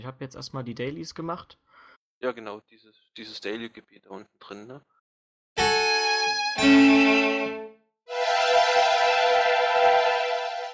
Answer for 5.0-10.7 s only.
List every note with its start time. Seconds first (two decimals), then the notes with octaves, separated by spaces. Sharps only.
5.58 F#4 A4 G#5
6.58 A3 C#4 G5
8.05 B4 E5 F5 G5 A5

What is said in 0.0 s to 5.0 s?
Ich habe jetzt erstmal die Dailies gemacht. Ja, genau, dieses, dieses Daily-Gebiet da unten drin, ne?